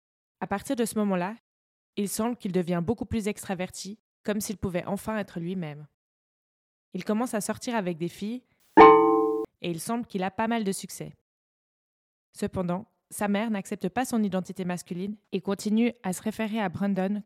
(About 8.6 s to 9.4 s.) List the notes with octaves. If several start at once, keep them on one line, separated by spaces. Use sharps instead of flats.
D#4 E4 A4 G5 C6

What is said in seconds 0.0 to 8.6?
À partir de ce moment-là, il semble qu'il devient beaucoup plus extraverti, comme s'il pouvait enfin être lui-même. Il commence à sortir avec des filles